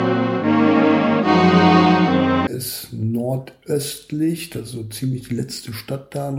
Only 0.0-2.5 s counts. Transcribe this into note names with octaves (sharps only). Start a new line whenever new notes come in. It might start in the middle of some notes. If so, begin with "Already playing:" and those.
Already playing: A#2 F#3 C4 F#4
G#2 D#3 A#3 C#4
F#2 F3 G#3 D#4 F#4
F#2 D#3 G#3 C4